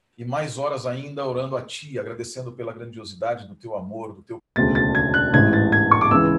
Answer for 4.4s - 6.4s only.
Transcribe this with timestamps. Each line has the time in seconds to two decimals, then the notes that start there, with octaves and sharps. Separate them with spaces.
4.56 E1 D2 C#3 A6
4.75 A6
4.95 G#6
5.14 F#6
5.33 A1 G#2 E3 G#6
5.53 A6
5.72 G#6
5.91 C#6
6.01 D6
6.11 C#2 C#3 E3 E6